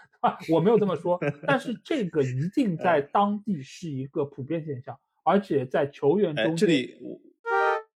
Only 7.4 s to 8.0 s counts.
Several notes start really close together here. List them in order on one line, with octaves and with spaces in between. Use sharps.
A#4 G4 G5 D#5 A4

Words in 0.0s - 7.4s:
啊，我没有这么说。但是这个一定在当地是一个普遍现象，而且在球员哎，中间，这里我